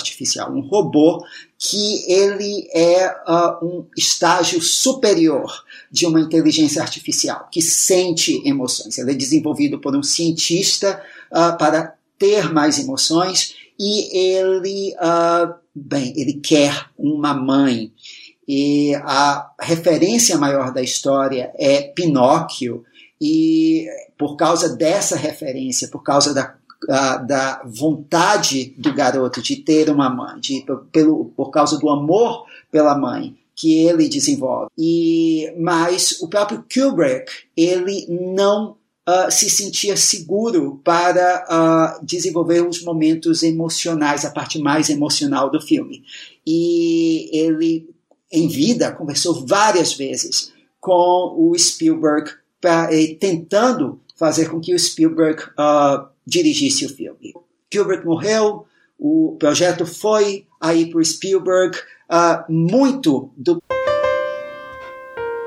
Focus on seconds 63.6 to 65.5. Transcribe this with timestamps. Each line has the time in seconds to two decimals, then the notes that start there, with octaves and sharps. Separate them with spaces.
63.70 C5
63.87 D5
64.03 C5
65.17 A#4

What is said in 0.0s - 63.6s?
artificial, um robô que ele é uh, um estágio superior de uma inteligência artificial, que sente emoções. Ele é desenvolvido por um cientista uh, para ter mais emoções e ele Bem, ele quer uma mãe. E a referência maior da história é Pinóquio, e por causa dessa referência, por causa da, da vontade do garoto de ter uma mãe, de, pelo, por causa do amor pela mãe que ele desenvolve. E mas o próprio Kubrick ele não uh, se sentia seguro para uh, desenvolver os momentos emocionais, a parte mais emocional do filme. E ele, em vida, conversou várias vezes com o Spielberg, pra, tentando fazer com que o Spielberg uh, dirigisse o filme. Kubrick morreu, o projeto foi aí para o Spielberg. muito do